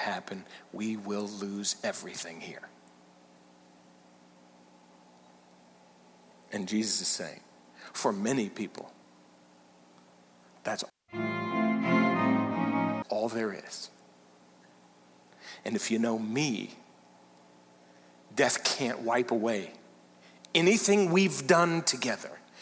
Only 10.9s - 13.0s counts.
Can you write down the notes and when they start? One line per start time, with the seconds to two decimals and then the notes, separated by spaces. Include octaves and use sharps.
11.13 A2 E3 G3 F4
11.47 E3 A3 C4
11.81 C3 F3 A3 C#4 F4
12.15 A2 E3 G3 C4 D#4
12.49 A2 F3 A#3 C#4 D#4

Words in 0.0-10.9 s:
happen. We will lose everything here. And Jesus is saying, for many people, that's